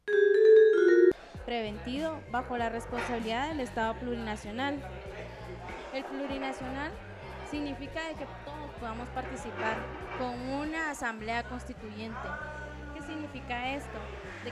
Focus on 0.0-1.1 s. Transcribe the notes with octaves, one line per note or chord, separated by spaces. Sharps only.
G#4
G4
A4
A4
G#4
F4
F#4
A#4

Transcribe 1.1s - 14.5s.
preventivo bajo la responsabilidad del Estado plurinacional. El plurinacional significa de que todos podamos participar con una asamblea constituyente. ¿Qué significa esto? De